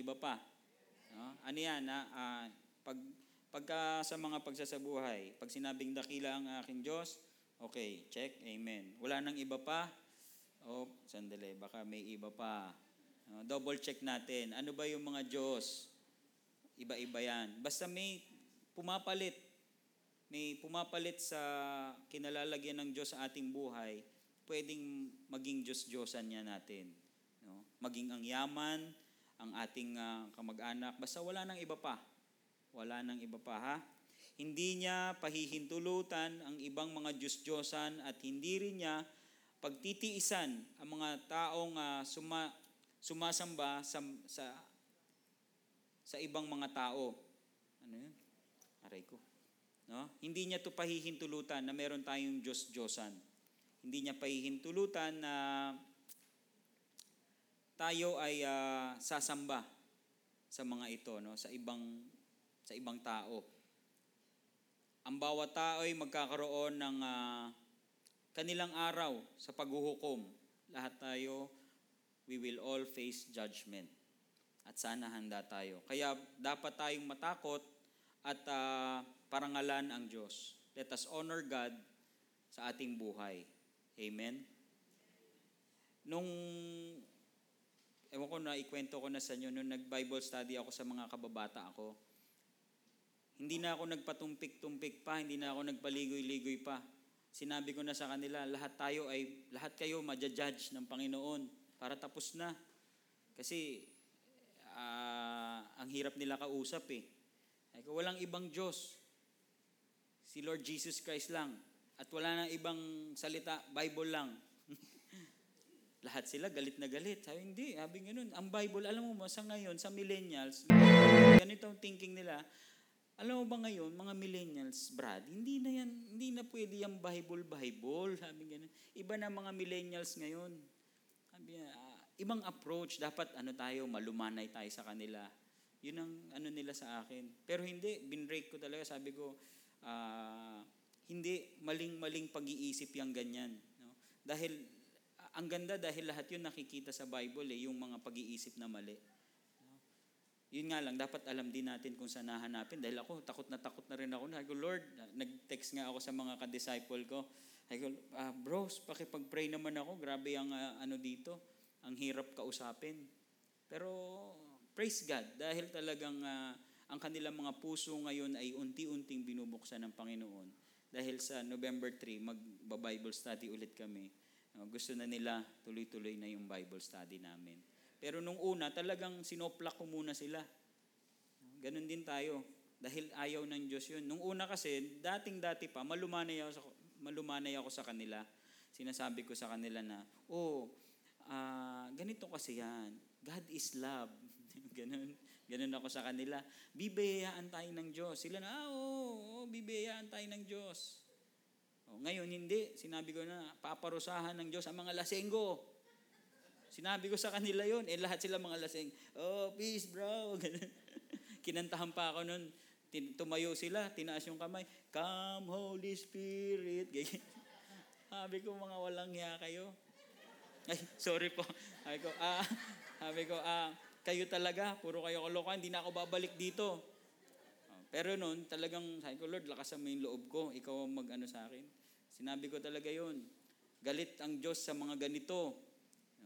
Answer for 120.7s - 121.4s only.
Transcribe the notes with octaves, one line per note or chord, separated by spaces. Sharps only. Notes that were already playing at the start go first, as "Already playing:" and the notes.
Already playing: A#2 F3 A3
B4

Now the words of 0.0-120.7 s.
iba pa? No? Ano yan? Ha? Uh, pag, Pagka sa mga pagsasabuhay, pag sinabing dakila ang aking Diyos, okay, check, amen. Wala nang iba pa? Oh, sandali, baka may iba pa. Uh, double check natin. Ano ba yung mga Diyos? Iba-iba yan. Basta may pumapalit. May pumapalit sa kinalalagyan ng Diyos sa ating buhay, pwedeng maging Diyos-Diyosan niya natin. No? Maging ang yaman, ang ating uh, kamag-anak. Basta wala nang iba pa. Wala nang iba pa, ha? Hindi niya pahihintulutan ang ibang mga Diyos-Diyosan at hindi rin niya pagtitiisan ang mga taong uh, suma, sumasamba sa, sa, sa ibang mga tao. Ano yun? Aray ko. No? Hindi niya to pahihintulutan na meron tayong Diyos-Diyosan. Hindi niya pahihintulutan na tayo ay uh, sasamba sa mga ito, no? sa ibang sa ibang tao. Ang bawat tao ay magkakaroon ng uh, kanilang araw sa paghuhukom. Lahat tayo, we will all face judgment. At sana handa tayo. Kaya dapat tayong matakot at uh, parangalan ang Diyos. Let us honor God sa ating buhay. Amen? Nung, ewan ko na, ikwento ko na sa inyo, nung nag-Bible study ako sa mga kababata ako, hindi na ako nagpatumpik-tumpik pa, hindi na ako nagpaligoy-ligoy pa. Sinabi ko na sa kanila, lahat tayo ay, lahat kayo madja-judge ng Panginoon para tapos na. Kasi uh, ang hirap nila kausap eh. Ay, walang ibang Diyos. Si Lord Jesus Christ lang. At wala nang ibang salita, Bible lang. Lahat sila galit na galit. Sabi, hindi, sabi ganun. Ang Bible, alam mo mo, sa ngayon, sa millennials,